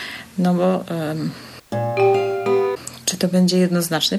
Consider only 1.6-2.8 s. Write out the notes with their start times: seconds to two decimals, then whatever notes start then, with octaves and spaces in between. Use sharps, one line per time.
1.72 A#2
1.97 G4 G5
2.14 F5
2.46 B3 G4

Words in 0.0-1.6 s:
No bo em,